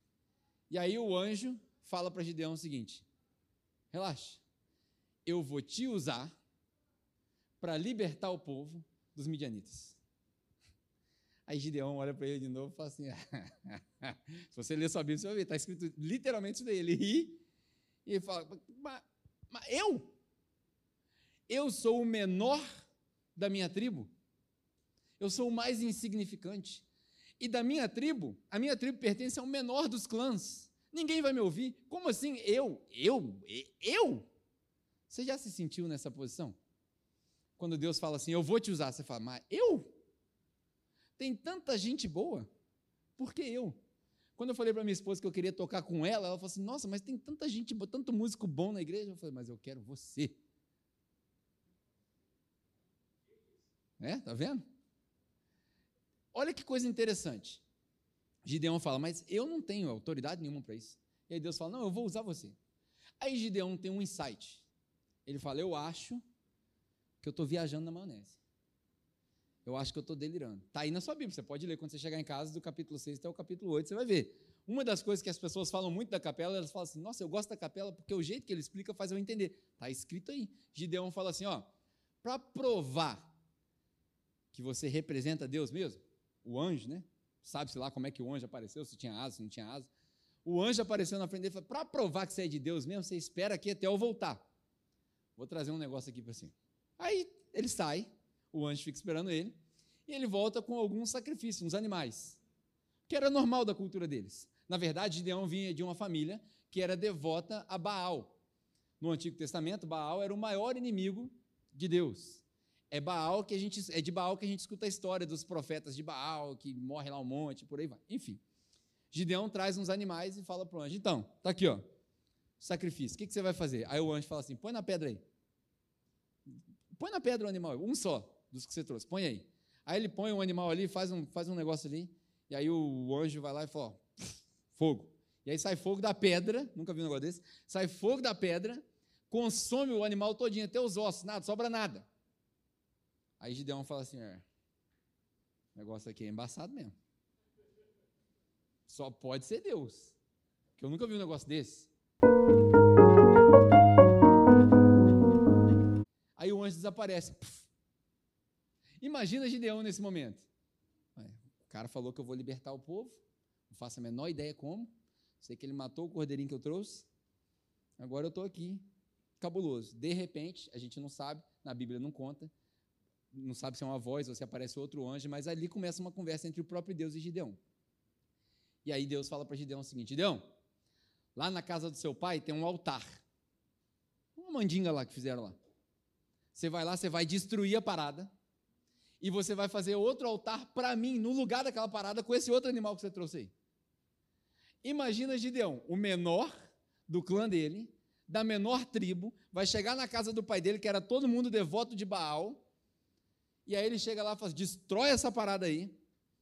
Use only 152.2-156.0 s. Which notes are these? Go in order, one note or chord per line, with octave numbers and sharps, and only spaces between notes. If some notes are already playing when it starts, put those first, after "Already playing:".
A#3 B4
G#2 A#4
G#2 A#4
F#3 G#4
G#4
A#3
A#4
G#2
C#5
G#2 F5
F#3 C#5
A#3 D#4
G#2 B3
G#2 B3
F#3
A#3
G#2
G#2